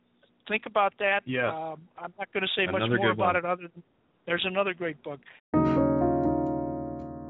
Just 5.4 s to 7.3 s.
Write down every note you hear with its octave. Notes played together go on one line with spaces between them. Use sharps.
D#2 C#3 F#3 D#4
C#4
F4
D#4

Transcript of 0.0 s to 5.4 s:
Think about that. Yes. Um, I'm not going to say much more about one. it other than there's another great book.